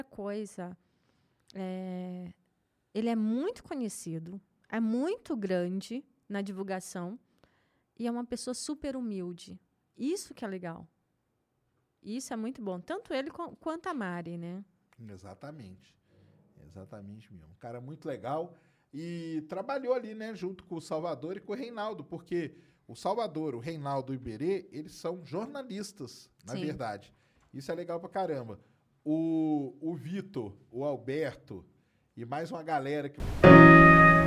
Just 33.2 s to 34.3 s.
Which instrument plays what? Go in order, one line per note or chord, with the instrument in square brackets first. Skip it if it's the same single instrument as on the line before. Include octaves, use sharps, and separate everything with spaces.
[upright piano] E3 F#3 C#4 [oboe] D#5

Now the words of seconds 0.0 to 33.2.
coisa, é, ele é muito conhecido, é muito grande na divulgação e é uma pessoa super humilde. Isso que é legal. Isso é muito bom. Tanto ele quanto a Mari, né? Exatamente. Exatamente mesmo. Um cara muito legal. E trabalhou ali, né, junto com o Salvador e com o Reinaldo, porque o Salvador, o Reinaldo e o Iberê, eles são jornalistas, na Sim. verdade. Isso é legal pra caramba. O, o Vitor, o Alberto e mais uma galera que